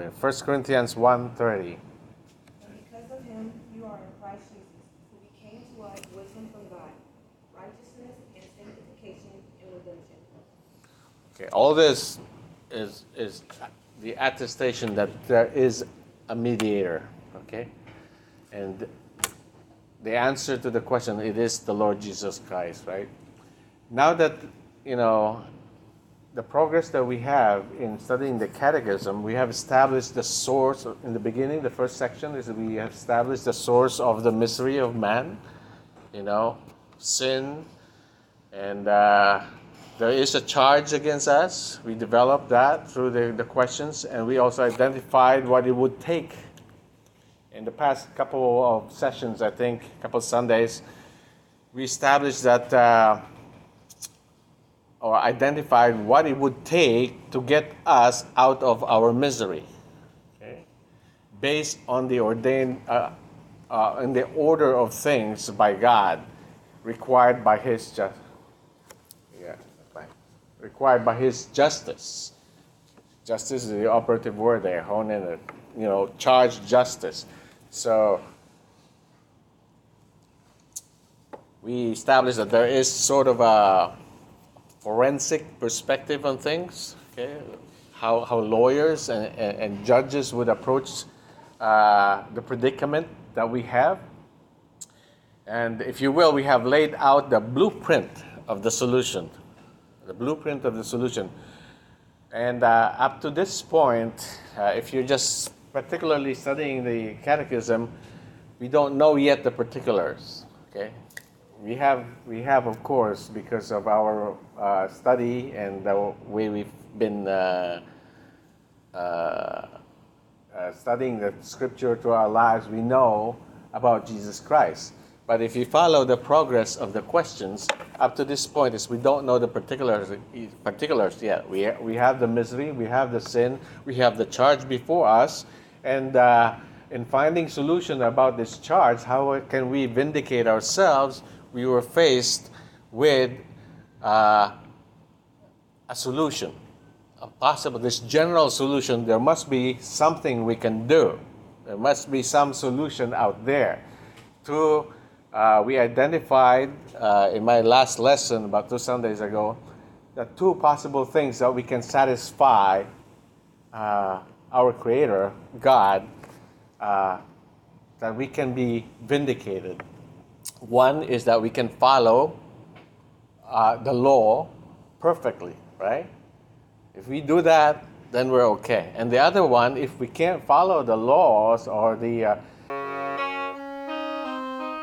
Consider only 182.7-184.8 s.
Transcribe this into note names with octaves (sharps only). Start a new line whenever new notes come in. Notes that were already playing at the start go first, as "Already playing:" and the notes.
Already playing: C#3
F#2
C#4
C#4
D#4
C4
D#4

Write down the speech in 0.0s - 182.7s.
1 Corinthians 1.30. Because of him, you are in Christ Jesus, who became to us wisdom from God, righteousness and sanctification and redemption. Okay, all this is, is the attestation that there is a mediator. Okay? And the answer to the question, it is the Lord Jesus Christ, right? Now that, you know, the progress that we have in studying the catechism, we have established the source in the beginning, the first section is we have established the source of the misery of man, you know, sin, and uh, there is a charge against us. We developed that through the, the questions, and we also identified what it would take. In the past couple of sessions, I think, a couple of Sundays, we established that. Uh, or identified what it would take to get us out of our misery. Okay? Based on the ordained, uh, uh, in the order of things by God, required by His just, yeah, required by His justice. Justice is the operative word there. Hone in it. You know, charge justice. So we established that there is sort of a forensic perspective on things. Okay, how how lawyers and, and, and judges would approach uh, the predicament that we have. And if you will, we have laid out the blueprint of the solution. The blueprint of the solution. And uh, up to this point, uh, if you're just particularly studying the catechism, we don't know yet the particulars. Okay, we have we have of course because of our uh, study and the way we've been uh, uh, uh, studying the scripture through our lives, we know about Jesus Christ. But if you follow the progress of the questions up to this point, is we don't know the particulars particulars yet. We we have the misery, we have the sin, we have the charge before us, and uh, in finding solution about this charge, how can we vindicate ourselves? We were faced with uh, a solution, a possible this general solution. There must be something we can do. There must be some solution out there to uh, we identified uh, in my last lesson about two Sundays ago the two possible things that we can satisfy uh, our Creator, God, uh, that we can be vindicated. One is that we can follow uh, the law perfectly, right? If we do that, then we're okay. And the other one, if we can't follow the laws or the